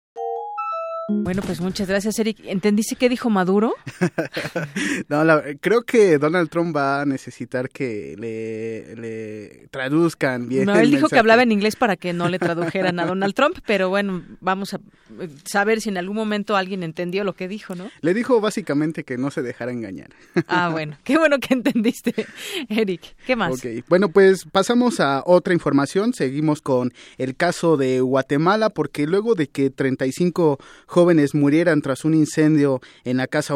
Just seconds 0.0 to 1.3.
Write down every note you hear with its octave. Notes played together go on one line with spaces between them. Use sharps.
A#4 F5 G5
G#5
E6
E5
G#3 F4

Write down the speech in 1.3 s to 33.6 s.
Bueno, pues muchas gracias, Eric. ¿Entendiste qué dijo Maduro? no, creo que Donald Trump va a necesitar que le, traduzcan bien. No, él dijo que hablaba en inglés para que no le tradujeran a Donald Trump, pero bueno, vamos a eh, saber si en algún momento alguien entendió lo que dijo, ¿no? Le dijo básicamente que no se dejara engañar. ah, bueno, qué bueno que entendiste, Eric. ¿Qué más? Ok, bueno, pues pasamos a otra información. Seguimos con el caso de Guatemala, porque luego de que 35 jóvenes murieran tras un incendio en la Casa